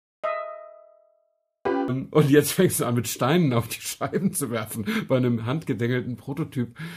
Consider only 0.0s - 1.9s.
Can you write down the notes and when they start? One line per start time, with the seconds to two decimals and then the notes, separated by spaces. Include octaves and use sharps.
0.24 D#5 E5
1.65 C#4 F4 G4 B4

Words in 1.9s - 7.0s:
Ähm, und jetzt fängst du an, mit Steinen auf die Scheiben zu werfen bei einem handgedengelten Prototyp